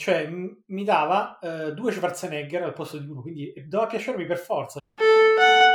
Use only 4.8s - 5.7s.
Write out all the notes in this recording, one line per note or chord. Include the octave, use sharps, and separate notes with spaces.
A4
F#5